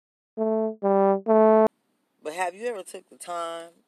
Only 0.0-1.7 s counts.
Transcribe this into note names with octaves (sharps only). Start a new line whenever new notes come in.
A3
G3
A3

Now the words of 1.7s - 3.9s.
But have you ever took the time